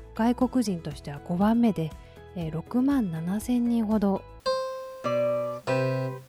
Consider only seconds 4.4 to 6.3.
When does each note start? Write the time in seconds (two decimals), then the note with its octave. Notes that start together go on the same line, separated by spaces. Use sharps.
4.46 C5
5.04 B2 D5
5.67 C3 G4 B4 C5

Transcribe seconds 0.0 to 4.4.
外国人としては5番目で 6万7千人ほど